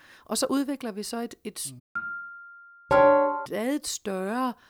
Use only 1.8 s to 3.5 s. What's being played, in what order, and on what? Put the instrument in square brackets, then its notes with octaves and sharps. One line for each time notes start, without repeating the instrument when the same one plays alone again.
[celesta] F6
[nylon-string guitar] D4 G4 C#5 [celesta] A5 C6 F6